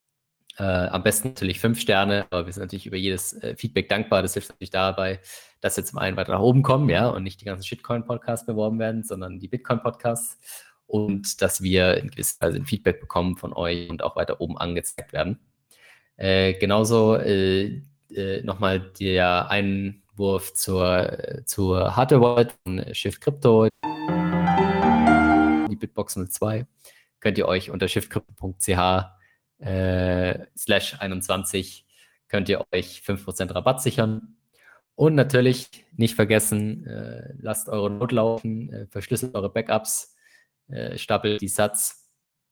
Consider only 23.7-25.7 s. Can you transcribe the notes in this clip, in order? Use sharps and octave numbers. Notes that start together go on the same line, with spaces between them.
D#3 A5
F2
F2
G5
G3 A5
D#2 G5
D#3 F5
D#2 G5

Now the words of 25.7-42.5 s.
die Bitbox 02, könnt ihr euch unter shiftcrypto.ch äh, slash 21 könnt ihr euch 5% Rabatt sichern. Und natürlich nicht vergessen, äh, lasst eure Not laufen, äh, verschlüsselt eure Backups, äh, stapelt die Satz